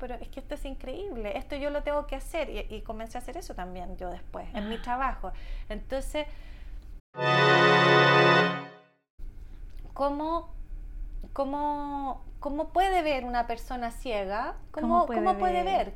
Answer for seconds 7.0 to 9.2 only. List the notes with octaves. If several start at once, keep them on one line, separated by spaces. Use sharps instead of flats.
C#3 F3 F#4 B4 D#5 A5